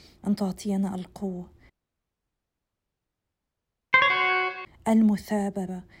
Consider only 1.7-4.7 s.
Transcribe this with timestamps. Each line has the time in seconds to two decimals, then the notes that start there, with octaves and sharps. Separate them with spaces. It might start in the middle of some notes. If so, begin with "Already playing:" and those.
3.94 C5
4.02 C#5
4.10 F#4